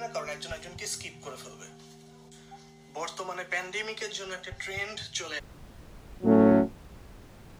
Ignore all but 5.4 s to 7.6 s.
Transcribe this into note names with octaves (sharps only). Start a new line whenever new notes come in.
A2 F#3 A3 C#4